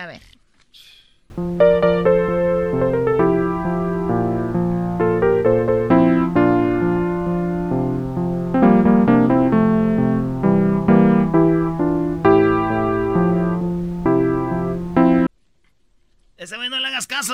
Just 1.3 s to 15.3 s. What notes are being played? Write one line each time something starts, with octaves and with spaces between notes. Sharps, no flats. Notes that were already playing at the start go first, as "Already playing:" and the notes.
F3
A#4 D5
F3 A#4 D5
A4 C5
F3
C3
C5
A#4
A4
F3 E4 G4
F3
A#2
F3
A#2 F4 A4
G4 A#4
A#2 A4 C5
A4 C5
F3 C4 E4
A#2 D4 F4
F3
F3
C3
F3
C4
F3 G3 A#3
G3 A#3
C3 A#3 D4
C4 E4
F3 A3
C3
E3 G3
E3 G3 A#3
E3 E4 G4
E3 D4 F4
A2 E4 G4
A2
F3
F3
C3 E4 G4
F3
F3 C4 E4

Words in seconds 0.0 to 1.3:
A ver.